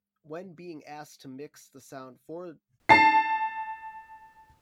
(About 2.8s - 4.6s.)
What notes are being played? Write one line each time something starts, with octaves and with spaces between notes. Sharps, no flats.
A5 C7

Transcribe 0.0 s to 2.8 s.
when being asked to mix the sound for